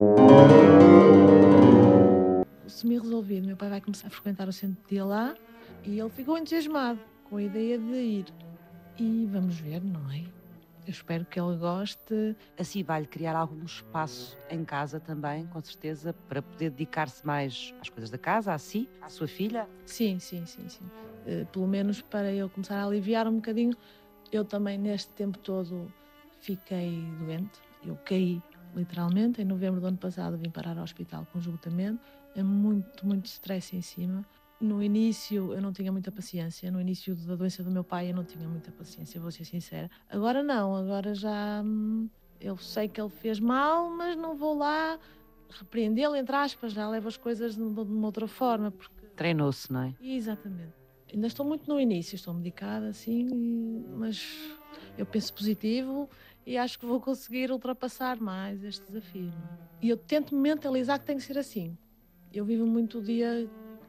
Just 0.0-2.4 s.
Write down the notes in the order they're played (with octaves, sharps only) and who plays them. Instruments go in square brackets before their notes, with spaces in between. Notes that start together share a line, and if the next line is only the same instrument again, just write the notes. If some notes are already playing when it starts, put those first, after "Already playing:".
Already playing: [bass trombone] G#2
[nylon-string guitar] C3
C#3
D3
D#3
[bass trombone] G2 [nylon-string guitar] E3
[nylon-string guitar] F3
[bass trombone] G2 [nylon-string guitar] D#3
[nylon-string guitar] D3
D#3
D3
C#3
A#2
B2
A#2
F#2